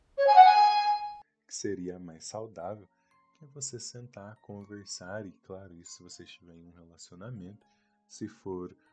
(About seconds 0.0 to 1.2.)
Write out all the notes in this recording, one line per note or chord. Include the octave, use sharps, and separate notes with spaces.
C#5
G#5
F#5
G#5